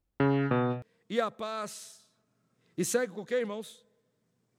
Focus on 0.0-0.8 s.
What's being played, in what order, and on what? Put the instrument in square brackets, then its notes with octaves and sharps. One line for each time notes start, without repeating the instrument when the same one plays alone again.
[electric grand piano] C#3
B2